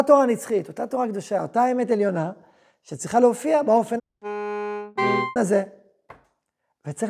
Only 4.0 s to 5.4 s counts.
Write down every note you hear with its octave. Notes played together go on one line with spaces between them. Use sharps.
G#3
B2 G#3 G4 C6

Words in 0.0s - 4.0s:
תורה נצחית, אותה תורה קדושה, אותה אמת עליונה, שצריכה להופיע באופן